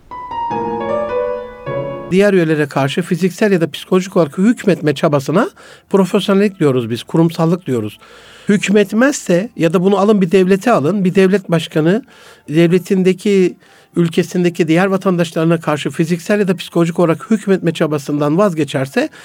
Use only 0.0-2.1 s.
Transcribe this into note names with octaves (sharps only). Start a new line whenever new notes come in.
B5
A#5
A2 F3 A#3 G#5
C#5
D5
B4
C#3 F3 A3 D4 C#5